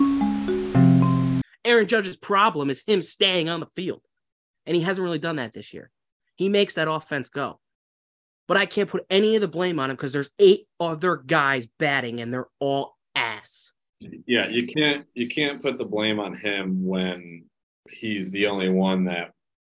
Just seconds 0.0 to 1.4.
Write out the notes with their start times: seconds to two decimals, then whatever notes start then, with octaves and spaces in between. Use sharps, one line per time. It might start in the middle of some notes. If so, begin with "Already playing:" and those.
Already playing: C#4
0.21 G#3
0.48 F#4
0.75 C3 F3
1.02 C4